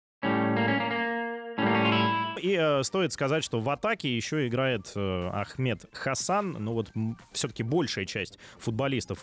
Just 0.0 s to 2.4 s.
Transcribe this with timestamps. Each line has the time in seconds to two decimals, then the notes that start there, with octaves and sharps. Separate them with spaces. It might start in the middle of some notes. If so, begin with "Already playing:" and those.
0.23 A2 G3 C#4
0.57 A#3
0.68 C#4
0.80 A#3
0.91 A#3
1.58 A2 C#4
1.62 G3 A#3
1.75 C#4
1.85 F4
1.92 E4